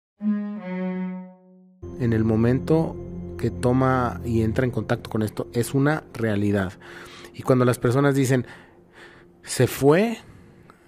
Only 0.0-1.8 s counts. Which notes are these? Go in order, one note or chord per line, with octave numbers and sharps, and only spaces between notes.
G#3
F#3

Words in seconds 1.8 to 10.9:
en el momento que toma y entra en contacto con esto. Es una realidad. Y cuando las personas dicen, se fue